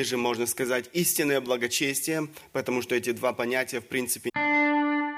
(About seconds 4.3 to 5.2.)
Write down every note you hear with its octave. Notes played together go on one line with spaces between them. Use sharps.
D4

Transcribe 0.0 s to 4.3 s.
же можно сказать истинное благочестие, потому что эти два понятия в принципе